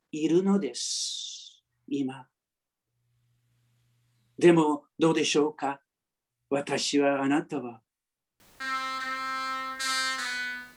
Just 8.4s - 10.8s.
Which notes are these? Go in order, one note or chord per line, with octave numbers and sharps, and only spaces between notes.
C4
C4
C4
B3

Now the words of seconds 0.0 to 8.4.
いるのです。今。でも、どうでしょうか？私はあなたは、